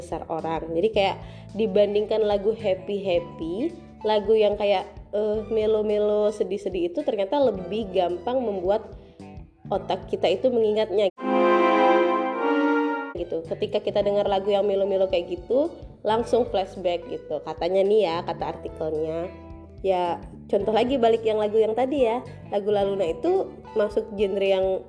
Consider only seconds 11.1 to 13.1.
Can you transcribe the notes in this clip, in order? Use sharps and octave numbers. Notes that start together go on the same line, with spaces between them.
G#3 C4 E4 F4 C5 G5
C#4 D4 A#4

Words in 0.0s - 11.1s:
besar orang. Jadi kayak dibandingkan lagu happy happy, lagu yang kayak eh, melo-melo sedih-sedih itu ternyata lebih gampang membuat otak kita itu mengingatnya